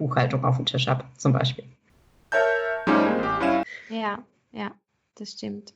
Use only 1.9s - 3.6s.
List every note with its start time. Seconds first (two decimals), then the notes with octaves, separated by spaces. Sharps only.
2.32 A#4 C#5 E5 A5 G6
2.87 G#2 F3 G3 A3 C#4 D#4
3.05 G#3 A#3 C4
3.19 A1 G4
3.40 G2 C#4 E4 F5 E7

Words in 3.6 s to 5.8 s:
Ja, ja, das stimmt.